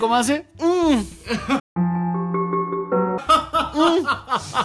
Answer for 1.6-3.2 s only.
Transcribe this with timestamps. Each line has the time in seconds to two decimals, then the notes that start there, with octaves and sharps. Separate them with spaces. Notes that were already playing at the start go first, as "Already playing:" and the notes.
1.76 F3 G#5
1.95 G#5
2.14 G4
2.34 G4
2.53 G4
2.73 G4
2.92 F#3 B4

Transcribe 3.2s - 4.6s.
Mm.